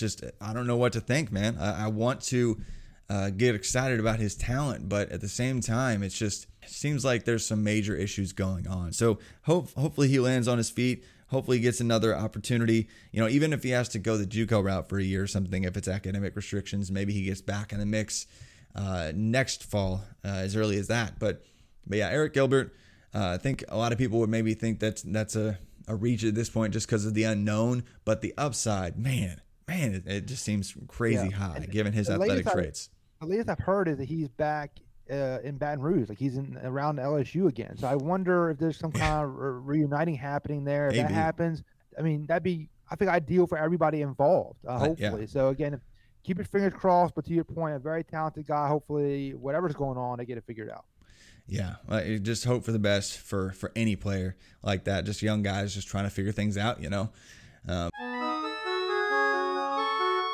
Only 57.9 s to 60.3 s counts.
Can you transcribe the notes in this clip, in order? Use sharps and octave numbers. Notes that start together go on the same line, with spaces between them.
G#5
B3 A5
B5
D#4 E6
D#6
A4 E6
F#4 E6
G#4 D#6
C#4
F#4
C#4
D#6
A4 C#6
F#4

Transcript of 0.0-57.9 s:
just I don't know what to think, man. I, want to uh, get excited about his talent, but at the same time, it's just it seems like there's some major issues going on. So hope hopefully he lands on his feet. Hopefully he gets another opportunity. You know, even if he has to go the JUCO route for a year or something, if it's academic restrictions, maybe he gets back in the mix uh, next fall, uh, as early as that. But but yeah, Arik Gilbert. Uh, I think a lot of people would maybe think that's that's a, a reach at this point just because of the unknown, but the upside, man, man, it, it just seems crazy yeah. high and given his athletic traits the latest I've heard is that he's back uh, in Baton Rouge, like he's in around LSU again. So I wonder if there's some kind of re- reuniting happening there. If Maybe. that happens, I mean, that'd be I think ideal for everybody involved. Uh, hopefully, yeah. so again, keep your fingers crossed. But to your point, a very talented guy. Hopefully, whatever's going on, they get it figured out. Yeah, just hope for the best for for any player like that. Just young guys just trying to figure things out, you know. Uh,